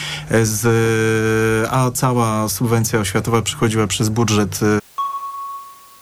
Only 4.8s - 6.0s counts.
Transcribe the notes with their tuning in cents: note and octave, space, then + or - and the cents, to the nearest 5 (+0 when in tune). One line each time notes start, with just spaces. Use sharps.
C#6 +0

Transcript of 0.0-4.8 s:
E, z, a cała subwencja oświatowa przychodziła przez budżet,